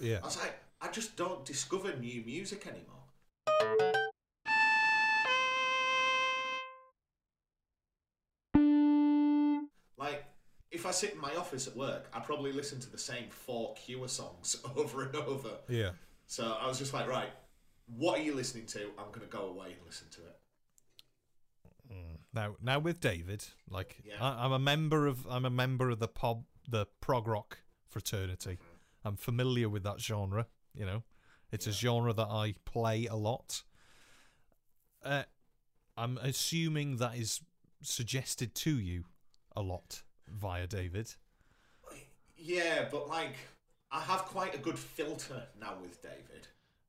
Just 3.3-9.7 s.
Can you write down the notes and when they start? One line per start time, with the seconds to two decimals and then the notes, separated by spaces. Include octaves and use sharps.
3.47 D#5
3.60 A2
3.79 F#3
3.94 G5
4.47 A5
5.28 C5
8.55 D4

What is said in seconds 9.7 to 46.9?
Like, if I sit in my office at work, I probably listen to the same four Cure songs over and over. yeah. So I was just like, right, what are you listening to? I'm going to go away and listen to it. Now, now with David, like Yeah. I, I'm a member of, I'm a member of the pop, the prog rock fraternity. Mm-hmm. I'm familiar with that genre. You know, it's a genre that I play a lot. Uh, I'm assuming that is suggested to you a lot via David. Yeah, but like, I have quite a good filter now with David.